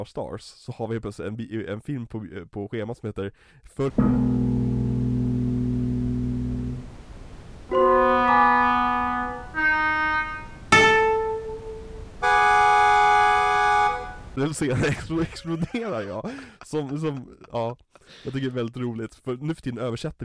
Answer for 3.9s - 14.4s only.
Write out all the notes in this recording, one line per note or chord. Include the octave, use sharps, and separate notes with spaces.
B1 B2 G#3 A#3
B3 F#4 C5 C6
G#5 A#5 D6
D#4
A4
G#4 B4 F#5 G#5 D6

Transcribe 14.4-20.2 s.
eller senare explo- exploderar jag som, som, ja. Jag tycker det är väldigt roligt, för nu för tiden översätter